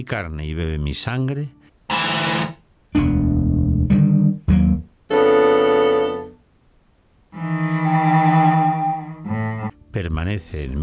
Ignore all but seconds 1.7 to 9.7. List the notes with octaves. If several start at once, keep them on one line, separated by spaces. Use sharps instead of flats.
D2 E3
E1 D2 B3 D4
D3 D#3 G3
D#2 F#3 A#3
F2 C#3 B3 D4 A4
D#3 E3
G5
A2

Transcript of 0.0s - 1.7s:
carne y bebe mi sangre,